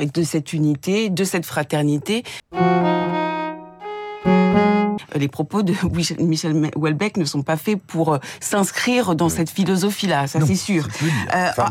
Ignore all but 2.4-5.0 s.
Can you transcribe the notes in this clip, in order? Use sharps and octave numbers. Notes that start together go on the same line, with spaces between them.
F3 F#4
D#4
D#4
G#4
F#3 G#4
G#3 G#4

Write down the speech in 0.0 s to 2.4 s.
et de cette unité, de cette fraternité,